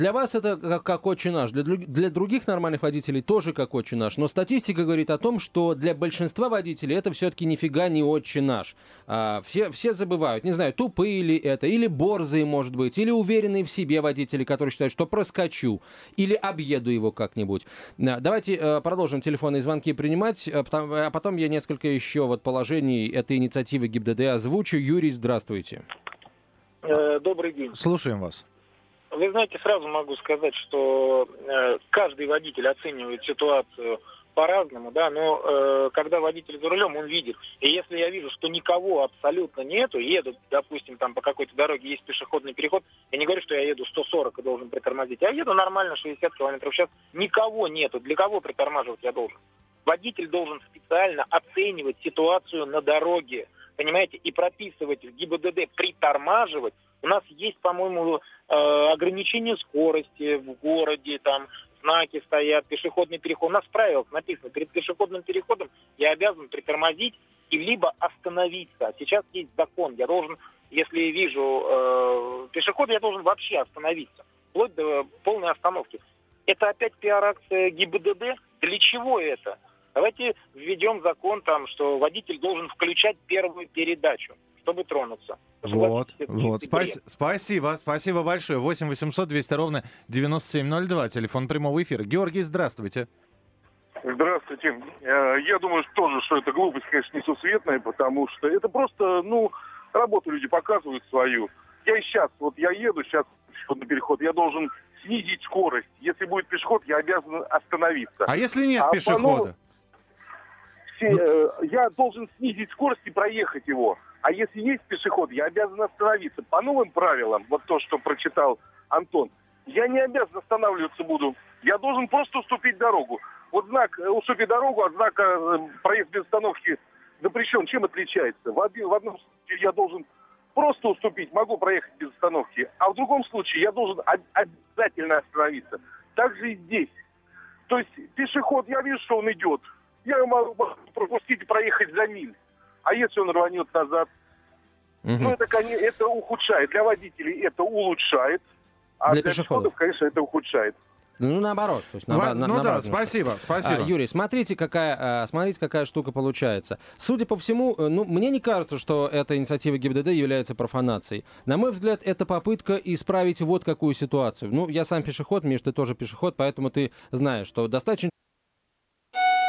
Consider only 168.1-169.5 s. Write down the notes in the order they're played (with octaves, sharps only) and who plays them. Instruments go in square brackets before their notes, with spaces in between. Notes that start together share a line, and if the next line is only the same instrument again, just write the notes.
[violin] F#5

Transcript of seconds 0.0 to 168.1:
для вас это как, как отче наш, для, для других нормальных водителей тоже как отче наш. Но статистика говорит о том, что для большинства водителей это все-таки нифига не отче наш. А, все, все забывают, не знаю, тупые ли это, или борзые, может быть, или уверенные в себе водители, которые считают, что проскочу, или объеду его как-нибудь. Давайте э, продолжим телефонные звонки принимать, а потом потом я несколько еще вот положений этой инициативы ГИБДД озвучу. Юрий, здравствуйте. Э, добрый день. Слушаем вас. Вы знаете, сразу могу сказать, что э, каждый водитель оценивает ситуацию по-разному, да, но э, когда водитель за рулем, он видит. И если я вижу, что никого абсолютно нету, еду, допустим, там по какой-то дороге есть пешеходный переход, я не говорю, что я еду 140 и должен притормозить, я еду нормально 60 км в час, никого нету, для кого притормаживать я должен? Водитель должен специально оценивать ситуацию на дороге, понимаете, и прописывать в ГИБДД притормаживать. У нас есть, по-моему, э, ограничение скорости в городе, там знаки стоят, пешеходный переход. У нас в правилах написано, перед пешеходным переходом я обязан притормозить и либо остановиться. А сейчас есть закон, я должен, если вижу э, пешехода, я должен вообще остановиться, вплоть до полной остановки. Это опять пиар-акция ГИБДД? Для чего это? Давайте введем закон там, что водитель должен включать первую передачу, чтобы тронуться. Вот, вот. Спас- спасибо, спасибо большое. 8 800 200 ровно 9702, телефон прямого эфира. Георгий, здравствуйте. Здравствуйте. Э, Я думаю что тоже, что это глупость, конечно, несусветная, потому что это просто, ну, работу люди показывают свою. Я и сейчас, вот я еду сейчас пешеходный переход, я должен снизить скорость. Если будет пешеход, я обязан остановиться. А если нет А пешехода? Все, э, я должен снизить скорость и проехать его. А если есть пешеход, я обязан остановиться. По новым правилам, вот то, что прочитал Антон, я не обязан останавливаться буду. Я должен просто уступить дорогу. Вот знак э, «уступи дорогу» от знака э, «проезд без остановки» запрещен. Чем отличается? В, один, в одном случае я должен просто уступить, могу проехать без остановки. А в другом случае я должен об- обязательно остановиться. Так же и здесь. То есть пешеход, я вижу, что он идет. Я могу пропустить и проехать за миль. А если он рванет назад? Мгм. Ну, это, конечно, это ухудшает. Для водителей это улучшает. А Для для, пешеходов. пешеходов, конечно, это ухудшает. Ну, наоборот. То есть, наобо- Ва- на- ну да, наоборот немножко. спасибо, спасибо. А, Юрий, смотрите, какая, а, смотрите, какая штука получается. Судя по всему, э, ну, мне не кажется, что эта инициатива ГИБДД является профанацией. На мой взгляд, это попытка исправить вот какую ситуацию. Ну, я сам пешеход, Миш, ты тоже пешеход, поэтому ты знаешь, что достаточно